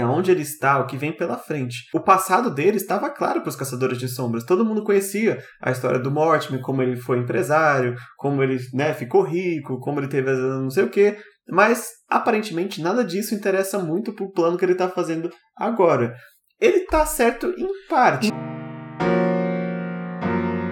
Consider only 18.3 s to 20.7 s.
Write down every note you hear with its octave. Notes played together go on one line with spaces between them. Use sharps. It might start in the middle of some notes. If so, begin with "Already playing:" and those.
Already playing: C3 D#3 A#3
F3 A#3 C#4 F#4 A#4
F#2 F3 A#3